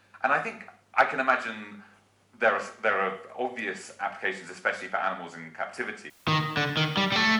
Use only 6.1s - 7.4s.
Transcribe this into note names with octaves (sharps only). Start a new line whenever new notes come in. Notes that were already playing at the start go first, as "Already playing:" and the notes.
D#3
D3
D#3
G3
G3
A3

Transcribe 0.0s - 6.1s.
And I think I can imagine there are there are obvious applications, especially for animals in captivity.